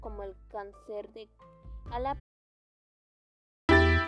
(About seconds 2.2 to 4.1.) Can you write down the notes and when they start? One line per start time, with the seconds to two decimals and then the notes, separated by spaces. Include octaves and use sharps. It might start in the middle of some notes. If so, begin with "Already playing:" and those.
3.69 E2 E4 G4 A6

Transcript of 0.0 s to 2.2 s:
como el cáncer de a la